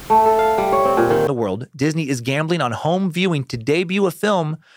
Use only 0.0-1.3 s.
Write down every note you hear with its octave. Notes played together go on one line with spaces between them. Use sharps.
A3
A4
F5
G3
C#5
C4
A#2
D#3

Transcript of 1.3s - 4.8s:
the world, Disney is gambling on home viewing to debut a film